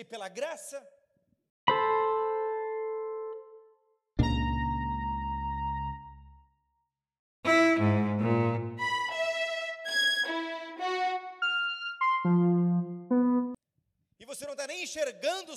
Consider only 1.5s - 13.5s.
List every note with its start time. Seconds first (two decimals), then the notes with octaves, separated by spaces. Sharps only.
1.68 A4 C5 B5
4.19 C#2 A#2 A#3 D4 A#5
7.44 E4
7.79 G#2
8.19 A#2
8.80 B5
9.13 E5
9.89 G#6
10.28 E4
10.80 F#4
11.42 F6
12.01 C6
12.25 F3
13.11 B3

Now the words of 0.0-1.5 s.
pela graça,